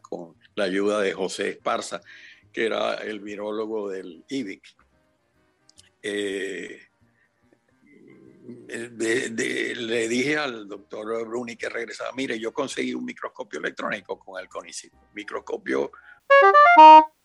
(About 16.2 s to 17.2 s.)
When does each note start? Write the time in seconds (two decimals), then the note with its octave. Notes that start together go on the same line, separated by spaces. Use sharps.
16.30 C#5
16.42 G4
16.54 D5
16.65 F5
16.77 D#4